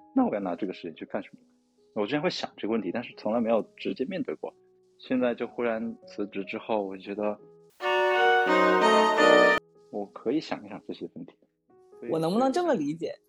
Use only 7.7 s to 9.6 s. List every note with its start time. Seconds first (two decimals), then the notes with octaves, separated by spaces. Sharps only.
7.81 F#4 D5 A#5
8.13 A#4 F#5
8.47 F#2 D#4 F#4 C5
8.81 A3 D#5 A#5
9.18 B1 D4 A#4 D5 D#5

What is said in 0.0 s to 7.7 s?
那我要拿这个时间去干什么？我之前会想这个问题，但是从来没有直接面对过。现在就忽然辞职之后，我就觉得